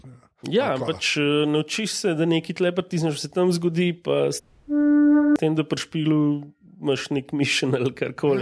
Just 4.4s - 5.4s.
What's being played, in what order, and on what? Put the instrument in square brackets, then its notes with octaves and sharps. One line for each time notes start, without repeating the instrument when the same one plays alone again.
[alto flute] D4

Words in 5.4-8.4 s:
tem, da pri špilu imaš nek mission ali karkoli.